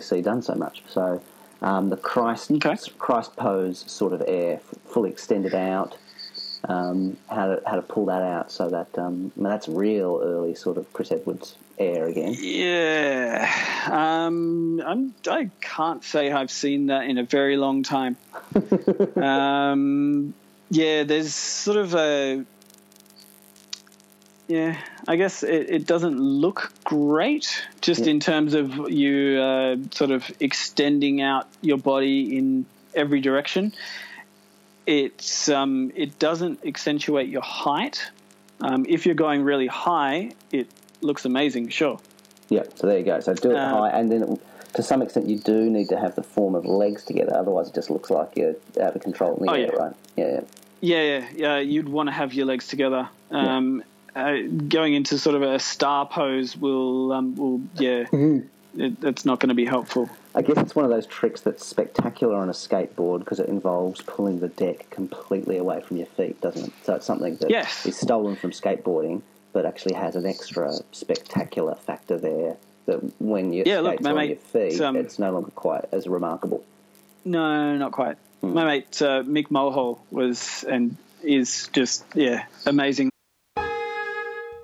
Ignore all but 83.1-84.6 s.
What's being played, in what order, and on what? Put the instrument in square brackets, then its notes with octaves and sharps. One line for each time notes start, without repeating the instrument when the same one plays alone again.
[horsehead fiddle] G#4 [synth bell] A#4 [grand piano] G#5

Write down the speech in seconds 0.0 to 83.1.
see done so much. So, um, the Christ Okay. Christ pose sort of air, f- fully extended out. Um, how to how to pull that out so that um, I mean, that's real early sort of Chris Edwards air again. Yeah, um, I'm, I can't say I've seen that in a very long time. um, yeah, there's sort of a. Yeah, I guess it, it doesn't look great just in terms of you uh, sort of extending out your body in every direction. It's um, it doesn't accentuate your height. Um, if you're going really high, it looks amazing, sure. Yeah, so there you go. So do it Um, high, and then to some extent you do need to have the form of legs together. Otherwise, it just looks like you're out of control in the Oh, air, yeah. right? Yeah, Yeah, yeah, yeah. You'd want to have your legs together. Um, uh, going into sort of a star pose will, um, will yeah, it, that's not going to be helpful. I guess it's one of those tricks that's spectacular on a skateboard because it involves pulling the deck completely away from your feet, doesn't it? So it's something that is Yes. stolen from skateboarding, but actually has an extra spectacular factor there. That when your Yeah, look, my on mate, your feet, it's, um, it's no longer quite as remarkable. No, not quite. My mate uh, Mick Mulhall was and is just yeah amazing.